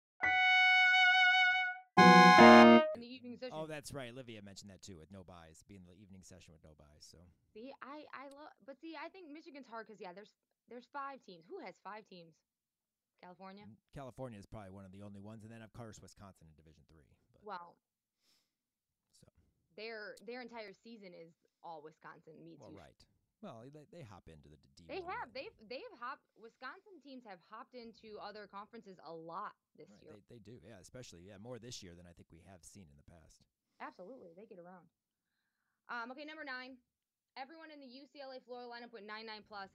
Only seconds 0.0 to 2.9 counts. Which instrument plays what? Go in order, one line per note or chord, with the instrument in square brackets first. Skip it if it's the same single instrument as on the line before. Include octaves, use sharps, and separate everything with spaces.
[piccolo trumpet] F#5 [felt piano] B6
[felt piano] F3 F#3 B3 [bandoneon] F#5 G#5 C6
[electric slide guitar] A#3 F4 [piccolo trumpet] D#4 [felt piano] D#5